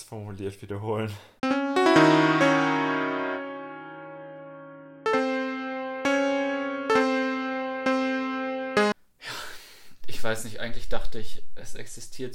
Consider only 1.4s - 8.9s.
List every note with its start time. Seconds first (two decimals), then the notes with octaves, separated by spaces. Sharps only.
1.43 C4
1.51 C#4
1.76 F#4
1.86 E4
1.96 D#3 D#4
2.41 C#4 C#5
5.06 A4
5.13 C4 C5
6.05 C#4 C#5
6.90 A4
6.95 C4 C5
7.86 C4 C5
8.77 G#3 G#4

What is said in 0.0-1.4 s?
formuliert wiederholen.